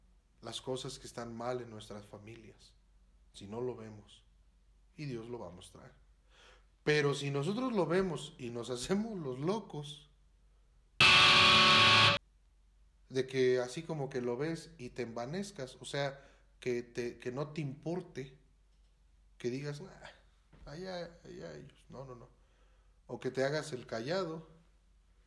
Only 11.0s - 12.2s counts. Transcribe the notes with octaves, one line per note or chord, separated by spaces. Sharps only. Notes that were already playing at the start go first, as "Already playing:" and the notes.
F#3 D4